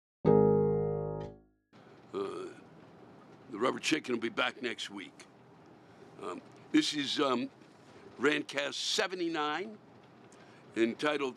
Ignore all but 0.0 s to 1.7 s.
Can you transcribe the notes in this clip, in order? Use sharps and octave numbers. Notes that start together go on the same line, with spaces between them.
G#1 G#4 A#4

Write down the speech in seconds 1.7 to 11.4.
Uh, the rubber chicken will be back next week. Um, this is um, Rantcast 79, entitled